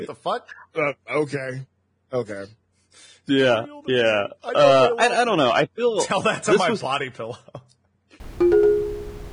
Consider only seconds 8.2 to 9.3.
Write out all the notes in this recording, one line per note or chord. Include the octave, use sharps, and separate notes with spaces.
F4
G#4
G#4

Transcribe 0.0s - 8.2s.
What the fuck? Uh, okay okay yeah, yeah. I know Uh, I, I don't know. I feel Tell that to my was- body pillow.